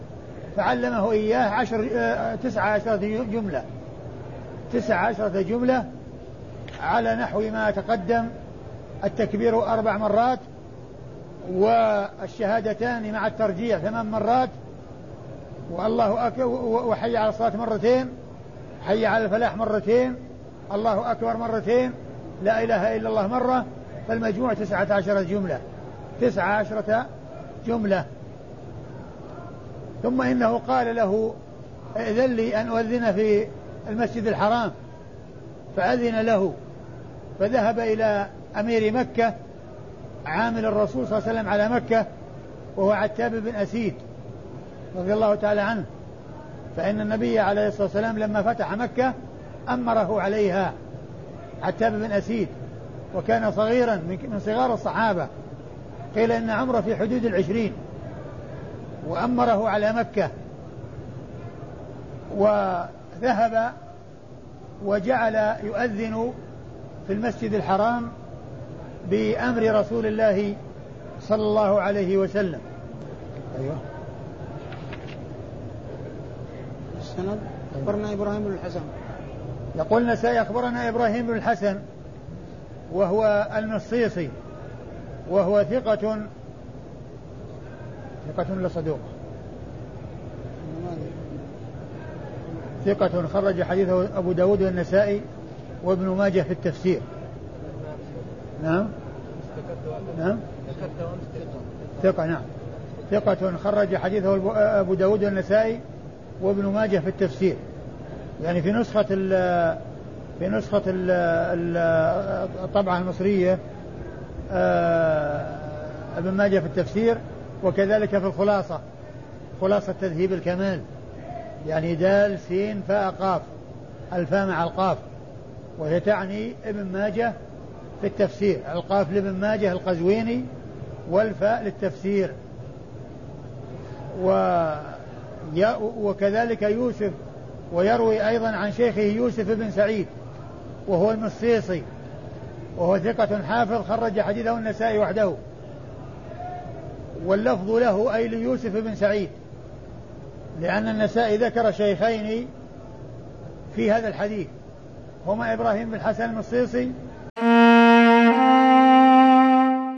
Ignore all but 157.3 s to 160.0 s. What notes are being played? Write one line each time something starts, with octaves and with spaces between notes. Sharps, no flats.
A#3
C4